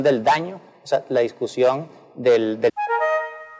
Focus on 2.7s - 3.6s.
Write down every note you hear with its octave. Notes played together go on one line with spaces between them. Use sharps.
G#5
A#4
D#5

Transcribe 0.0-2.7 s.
del daño, o sea, la discusión del,